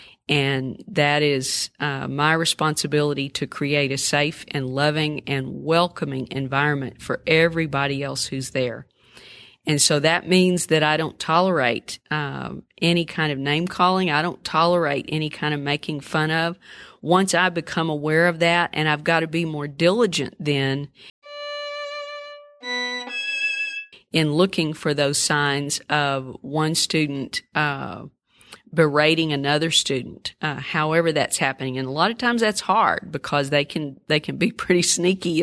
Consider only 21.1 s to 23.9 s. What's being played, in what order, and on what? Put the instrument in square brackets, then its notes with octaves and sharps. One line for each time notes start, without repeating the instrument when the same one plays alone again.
[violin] D5
B3 B6
G#6 E7